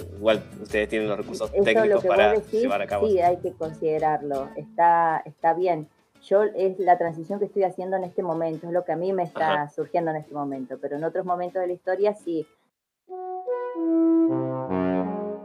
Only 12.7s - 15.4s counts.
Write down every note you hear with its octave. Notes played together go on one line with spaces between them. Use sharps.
F#4
B4
E4
C3
F#2
G#3